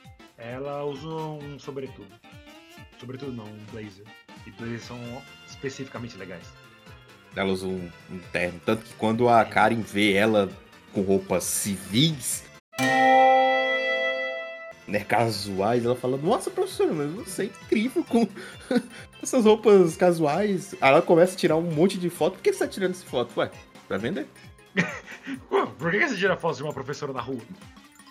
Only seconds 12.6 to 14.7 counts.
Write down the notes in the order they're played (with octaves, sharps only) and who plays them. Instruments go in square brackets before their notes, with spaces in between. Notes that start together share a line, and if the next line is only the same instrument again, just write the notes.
[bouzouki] C4 A#4 [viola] E5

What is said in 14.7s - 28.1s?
né, casuais, ela fala, nossa, professora, mas você é incrível com essas roupas casuais. Aí ela começa a tirar um monte de foto. Por que você tá tirando essa foto? Ué, pra vender? Por que você tira fotos de uma professora na rua?